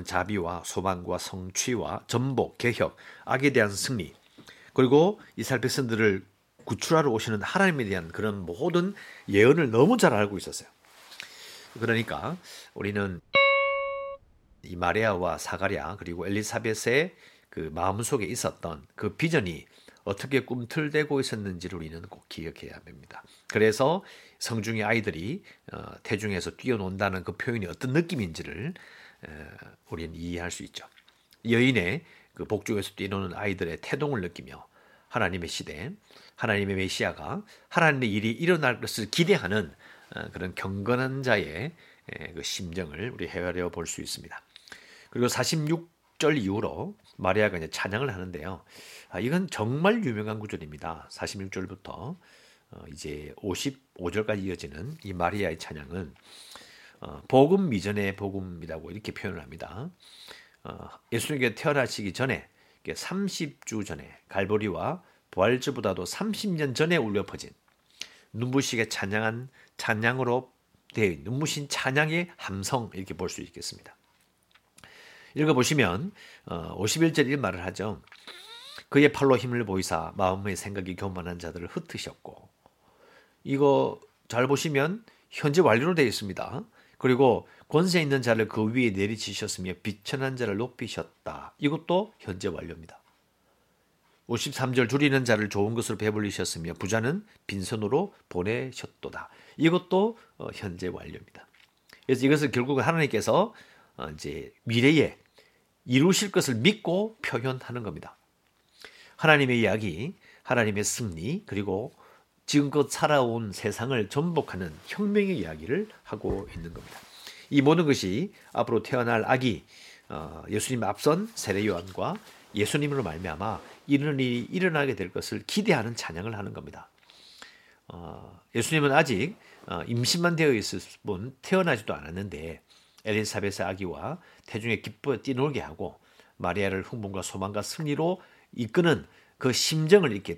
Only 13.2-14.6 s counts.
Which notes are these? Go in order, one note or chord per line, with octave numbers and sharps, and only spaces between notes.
C#5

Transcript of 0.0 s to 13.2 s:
자비와 소망과 성취와 전복, 개혁, 악에 대한 승리, 그리고 이스라엘 백성들을 구출하러 오시는 하나님에 대한 그런 모든 예언을 너무 잘 알고 있었어요. 그러니까 우리는